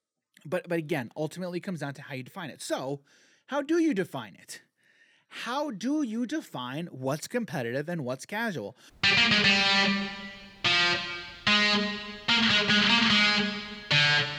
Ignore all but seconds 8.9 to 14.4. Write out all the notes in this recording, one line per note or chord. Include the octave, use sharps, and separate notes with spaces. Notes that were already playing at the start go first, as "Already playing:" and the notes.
G3
A#3
G#3
G3
F3
G#3
A#3
G#3
G#3
A#3
G#3
D3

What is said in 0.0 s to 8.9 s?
But but again, ultimately comes down to how you define it. So, how do you define it? How do you define what's competitive and what's casual?